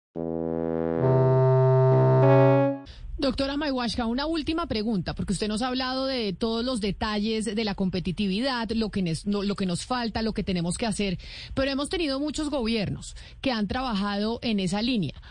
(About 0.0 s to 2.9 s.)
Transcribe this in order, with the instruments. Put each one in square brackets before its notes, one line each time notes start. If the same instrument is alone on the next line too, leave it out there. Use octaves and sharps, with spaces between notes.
[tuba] E2
[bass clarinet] C3
[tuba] C2
C#4